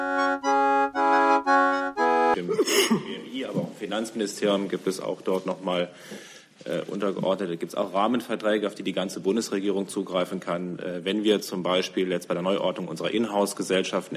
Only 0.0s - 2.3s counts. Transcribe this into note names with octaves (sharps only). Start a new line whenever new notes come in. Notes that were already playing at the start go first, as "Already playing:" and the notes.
Already playing: C#4 F#4
C#6
C#4 G#4 B5
C#4 E4 G#4 F#5
F#5
G#5
C#4 F#4 G#5
F#5
B3 E4 G#4 G#5